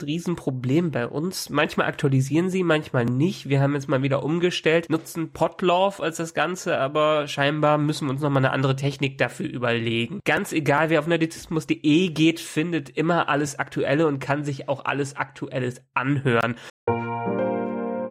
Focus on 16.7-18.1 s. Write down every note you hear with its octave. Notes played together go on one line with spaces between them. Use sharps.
A#2 A#4
G3 A#3 D4
C5